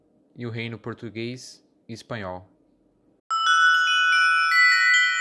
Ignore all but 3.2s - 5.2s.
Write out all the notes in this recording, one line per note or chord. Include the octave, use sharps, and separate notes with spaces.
E6
F#6
F#7
D#7
D7
B6
A#6
G7